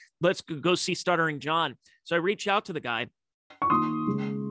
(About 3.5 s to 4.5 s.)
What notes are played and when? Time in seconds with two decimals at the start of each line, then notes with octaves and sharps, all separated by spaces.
3.62 C#6
3.70 D#3 A#3 C6 D#6
4.07 C#3 G#3